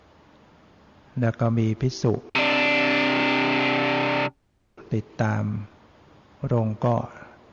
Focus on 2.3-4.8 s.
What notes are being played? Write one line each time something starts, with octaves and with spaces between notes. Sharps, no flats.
C3 D4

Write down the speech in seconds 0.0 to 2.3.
แล้วก็มีพิสุ